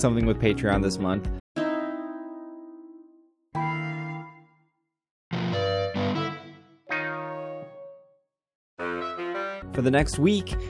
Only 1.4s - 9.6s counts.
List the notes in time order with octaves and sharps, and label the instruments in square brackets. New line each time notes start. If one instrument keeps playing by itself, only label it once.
[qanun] C4 D#4 E4
[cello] D3 F5 [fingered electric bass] D#3 [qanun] A#3 E4 [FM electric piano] G5 B5
[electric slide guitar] B2 F3
[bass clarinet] G2 [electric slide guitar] D5
[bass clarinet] G2 [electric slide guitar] G3 B3
[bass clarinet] D3 [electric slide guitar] E4
[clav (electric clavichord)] D#3 D#4 F4 [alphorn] C#5
[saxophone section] F2
E5
F3
G3